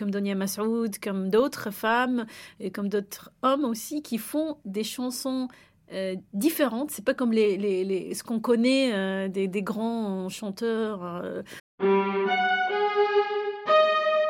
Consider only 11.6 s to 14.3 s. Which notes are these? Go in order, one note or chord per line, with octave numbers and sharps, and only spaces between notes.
G3
F#5
G#4
D#5